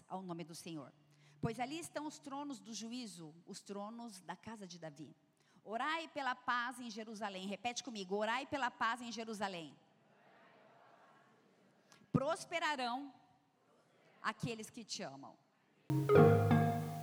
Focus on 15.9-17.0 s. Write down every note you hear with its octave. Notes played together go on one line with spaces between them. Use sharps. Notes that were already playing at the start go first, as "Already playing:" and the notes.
Already playing: C#3 D#4
G#4
G#2 D#3 A#3 A#4
D#3 A#3 F5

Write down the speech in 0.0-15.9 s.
ao nome do Senhor. Pois ali estão os tronos do juízo, os tronos da casa de Davi. Orai pela paz em Jerusalém. Repete comigo: orai pela paz em Jerusalém. Prosperarão aqueles que te amam.